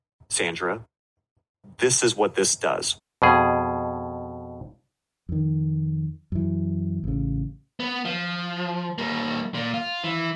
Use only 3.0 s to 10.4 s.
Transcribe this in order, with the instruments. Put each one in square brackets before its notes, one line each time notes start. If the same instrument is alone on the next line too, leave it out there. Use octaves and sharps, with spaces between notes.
[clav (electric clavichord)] F2 B2 G#4
[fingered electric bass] F2 D#3
F#2 E3
A1 C#3
[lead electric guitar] B3
F3
G3 A#3
A#2
F4
E3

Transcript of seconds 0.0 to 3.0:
Sandra, this is what this does.